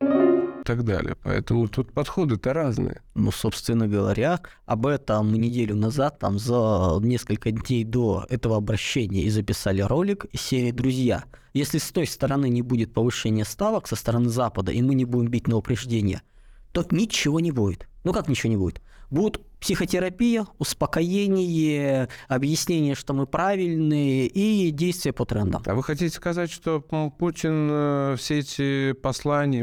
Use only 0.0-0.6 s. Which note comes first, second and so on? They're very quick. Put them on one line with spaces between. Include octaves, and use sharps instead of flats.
C#4 D5 D#5 F#4 F4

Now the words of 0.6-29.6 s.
так далее. Поэтому тут подходы-то разные. Ну, собственно говоря, об этом неделю назад, там за несколько дней до этого обращения и записали ролик из серии «Друзья». Если с той стороны не будет повышения ставок со стороны Запада, и мы не будем бить на упреждение, то ничего не будет. Ну как ничего не будет? Будут психотерапия, успокоение, объяснение, что мы правильные, и действия по трендам. А вы хотите сказать, что Путин э, все эти послания